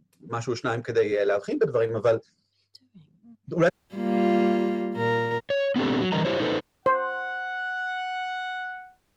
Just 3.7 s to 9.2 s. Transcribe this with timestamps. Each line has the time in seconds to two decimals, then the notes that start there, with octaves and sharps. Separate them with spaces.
3.95 G3 A#3 F4
4.94 A#2 A#4
5.50 C#5
5.76 B3 C4 D4 G4 A4
6.00 F#3
6.12 D3 E3 G3 A#4 D#5 A#5
6.25 E4 G4 C5 C#5
6.40 D#4 A4 B4 C5
6.86 C5 F#5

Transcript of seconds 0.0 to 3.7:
משהו או שניים כדי אה, להבחין בדברים, אבל אולי